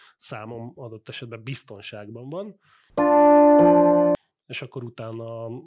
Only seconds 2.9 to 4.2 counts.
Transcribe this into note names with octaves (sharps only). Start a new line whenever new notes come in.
D4 F4
F3